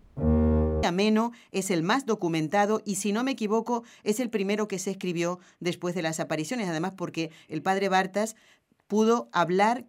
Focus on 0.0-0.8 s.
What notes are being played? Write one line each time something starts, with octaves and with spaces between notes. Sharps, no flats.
D#2